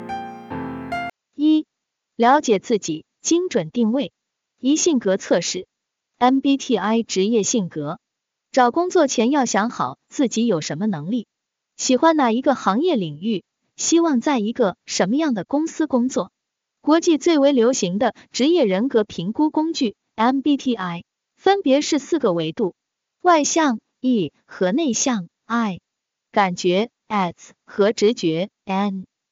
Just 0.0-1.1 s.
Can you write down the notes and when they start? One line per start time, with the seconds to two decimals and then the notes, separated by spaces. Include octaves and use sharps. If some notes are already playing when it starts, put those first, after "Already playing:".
Already playing: A#2 F3 G#3 C4
0.09 G5
0.50 F2 C3 E3 A3
0.92 F5